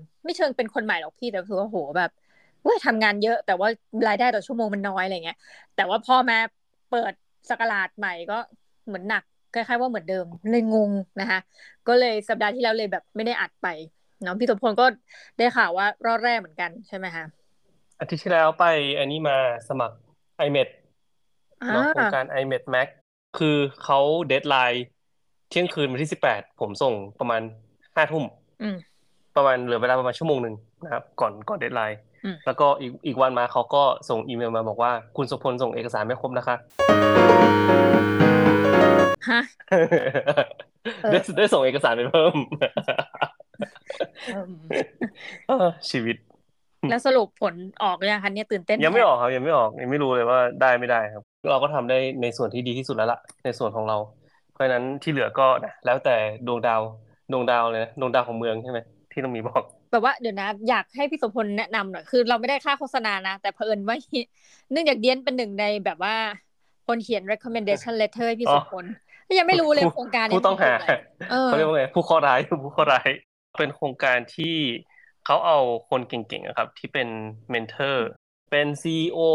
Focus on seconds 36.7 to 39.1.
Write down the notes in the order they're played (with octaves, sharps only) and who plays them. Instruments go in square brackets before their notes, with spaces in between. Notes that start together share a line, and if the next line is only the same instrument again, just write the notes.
[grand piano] C#5
G#2 D#5
C#5
F#3 A#3 F4 B4
A#4
G#2
F#3 C#4 F4
G#2
D#3 G#3 B3
G#2 B4
C#5
F#3 C#4 F4
D#5
C#5